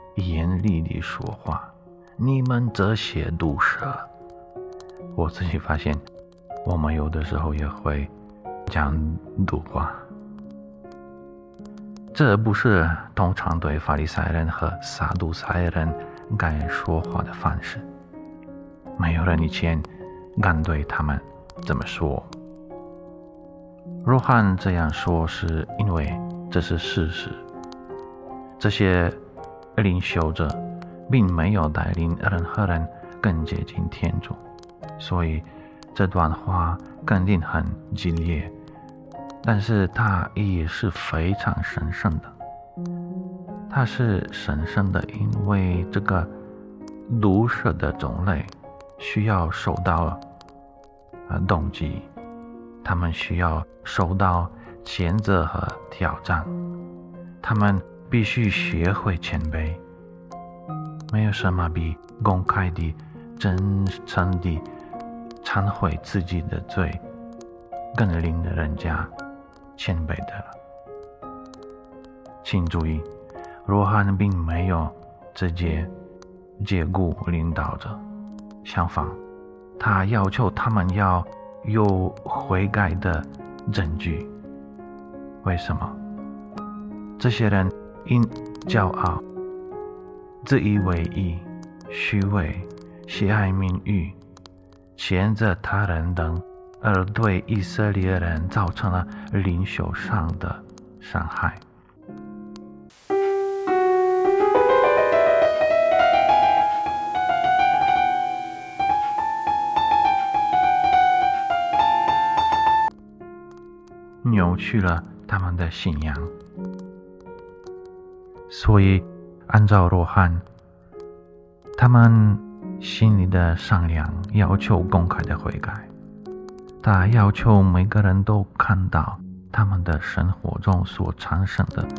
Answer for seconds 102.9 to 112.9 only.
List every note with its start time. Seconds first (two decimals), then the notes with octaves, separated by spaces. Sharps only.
103.10 G4
103.67 F#4
104.25 G4
104.40 G#4
104.55 B4
104.69 C5
104.84 D5
104.97 D#5
105.12 E5
105.26 D#5
105.42 D#5
105.61 D#5
105.70 E5
105.92 F#5
105.99 F5
106.13 G5
106.29 G#5
106.42 G5
106.57 G#5
106.86 G#5
107.15 F#5
107.29 F5
107.44 F#5
107.59 G5
107.74 G#5
107.81 G5
107.88 F#5
107.96 G5
108.79 G5
108.89 G#5
109.18 A5
109.47 G#5
109.76 A5
109.91 G#5
110.05 G5
110.34 G#5
110.53 F#5
110.63 G5
110.84 G5
110.93 F#5
111.22 G5
111.50 F5
111.73 G#5
111.79 A5
112.08 A5
112.37 A5
112.52 A5
112.66 A5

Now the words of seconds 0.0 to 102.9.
严厉地说话：“你们这些毒蛇！”我自己发现，我们有的时候也会讲毒话。这不是通常对法利赛人和撒杜塞人该说话的方式。没有人以前。敢对他们这么说。若翰这样说，是因为这是事实。这些领袖者并没有带领任何人更接近天主，所以这段话肯定很激烈，但是它也是非常神圣的。它是神圣的，因为这个毒蛇的种类。需要受到呃动机，他们需要受到谴责和挑战，他们必须学会谦卑。没有什么比公开的、真诚地忏悔自己的罪更令人家谦卑的了。请注意，若翰并没有直接解雇领导者。相反，他要求他们要有悔改的证据。为什么？这些人因骄傲、自以为意、虚伪、喜爱名誉、谴责他人等，而对以色列人造成了灵修上的伤害，